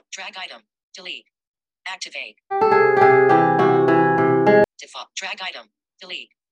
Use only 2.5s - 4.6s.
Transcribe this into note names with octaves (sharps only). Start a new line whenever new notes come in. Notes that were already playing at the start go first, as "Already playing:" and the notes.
Already playing: G4
A4
C3 G#4
C3 G4 G#4
E3 G4
C3 F#4
E3
C3
G#3